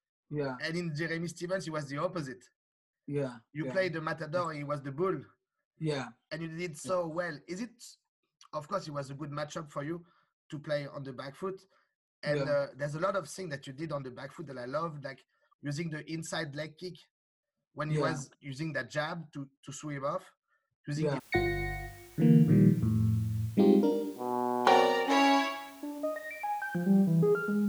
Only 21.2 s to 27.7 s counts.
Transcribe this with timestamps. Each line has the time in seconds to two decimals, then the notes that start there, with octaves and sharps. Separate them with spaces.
21.32 G1 F4 F#5 A#6 C#7
22.18 D3 E3 A#3
22.48 A#2 D#3 F3 G3
22.82 F2 A2
23.57 G3 G#3 C4 D#4 F4 G4
23.83 D4 A#4
24.18 B2
24.67 F#3 C4 A#4 D5 A#5
25.08 C#4 E4 C#5
25.83 D4
26.03 D#5
26.16 A#6
26.31 D7
26.43 G#5
26.62 G6
26.75 F3
26.86 G3
27.07 E3
27.23 G#4
27.35 F6
27.48 G#3